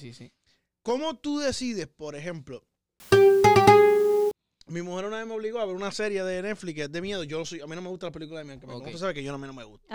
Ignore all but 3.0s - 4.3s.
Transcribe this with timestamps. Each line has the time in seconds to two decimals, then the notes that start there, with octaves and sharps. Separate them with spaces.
3.12 G4
3.44 G#4
3.56 G4
3.67 G#4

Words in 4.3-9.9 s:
Mi mujer una vez me obligó a ver una serie de Netflix que es de miedo. Yo soy, a mí no me gusta la película de miedo. Que me Ok. gusta saber que yo no, a mí no me gusta.